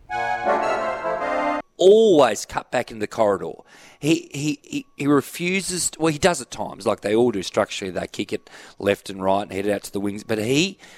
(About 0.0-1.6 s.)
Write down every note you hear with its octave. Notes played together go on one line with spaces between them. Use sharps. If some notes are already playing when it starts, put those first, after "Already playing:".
A#2 F#5 G#5
G3 A3 C#4 D4 F4 F#4
C3 G#3 E5 E6 F6
C5
F3 A3 E4
C4 D4 C5 D#5 F5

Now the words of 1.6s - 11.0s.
always cut back in the corridor. He, he, he, he refuses, well, he does at times, like they all do structurally. They kick it left and right and head it out to the wings. But he,